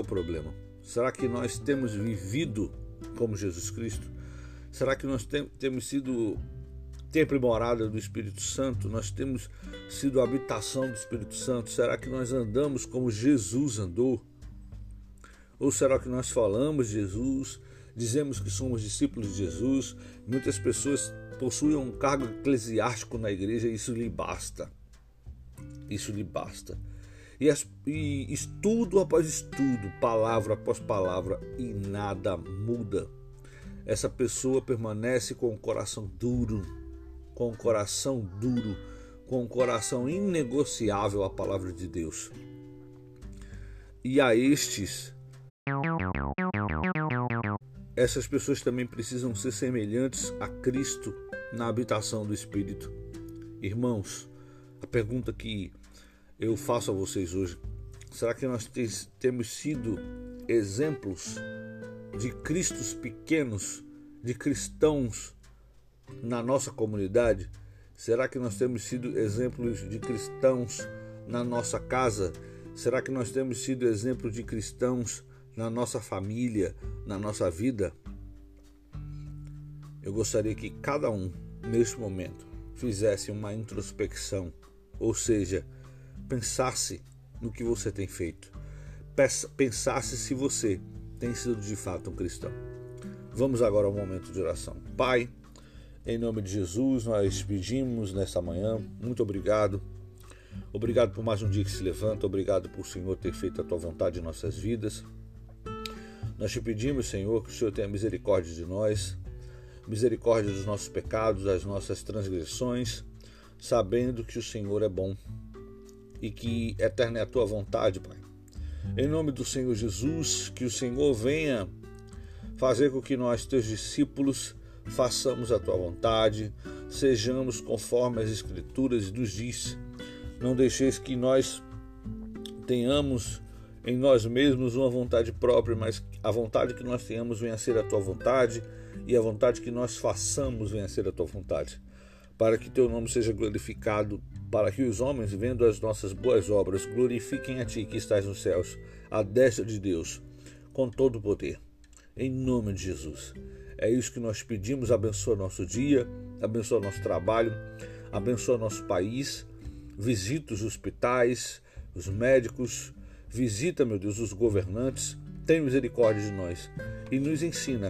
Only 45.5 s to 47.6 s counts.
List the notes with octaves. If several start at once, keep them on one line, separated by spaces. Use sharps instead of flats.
C#3
E3
F#2
C#2
F#3
G#2
D#2
F#3
D#3
B2
A#2
G#2